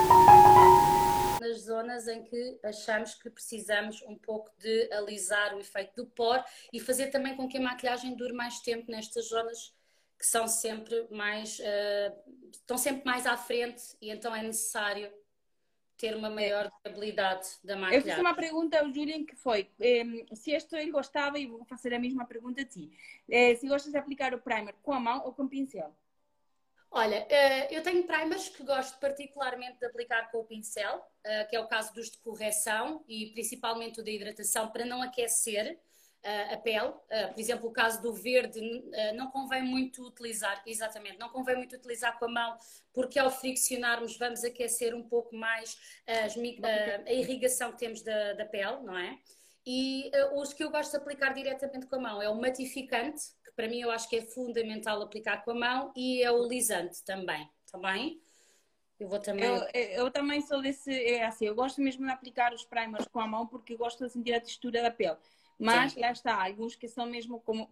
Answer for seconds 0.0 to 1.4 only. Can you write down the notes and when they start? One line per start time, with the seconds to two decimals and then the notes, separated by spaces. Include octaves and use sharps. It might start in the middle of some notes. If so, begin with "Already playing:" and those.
Already playing: A5
0.10 A#5
0.28 G#5
0.45 G#5
0.56 B5
0.62 A#5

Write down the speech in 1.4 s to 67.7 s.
nas zonas em que achamos que precisamos um pouco de alisar o efeito do pó e fazer também com que a maquilhagem dure mais tempo nestas zonas que são sempre mais uh, estão sempre mais à frente e então é necessário ter uma maior durabilidade da maquilhagem. Eu fiz uma pergunta ao Julian que foi eh, se este ele gostava, e vou fazer a mesma pergunta a ti, eh, se gostas de aplicar o primer com a mão ou com o pincel? Olha, eh, eu tenho primers que gosto particularmente de aplicar com o pincel, eh, que é o caso dos de correção e principalmente o da hidratação, para não aquecer a pele. por exemplo, o caso do verde não convém muito utilizar, exatamente, não convém muito utilizar com a mão, porque ao friccionarmos vamos aquecer um pouco mais as, a, a, irrigação que temos da, da pele, não é? E uh, os que eu gosto de aplicar diretamente com a mão é o matificante, que para mim eu acho que é fundamental aplicar com a mão, e é o lisante também, também. Tá eu vou também. Eu, eu, também sou desse. É assim, eu gosto mesmo de aplicar os primers com a mão porque gosto de sentir a textura da pele. Mas Sim. lá está, alguns que são mesmo, como,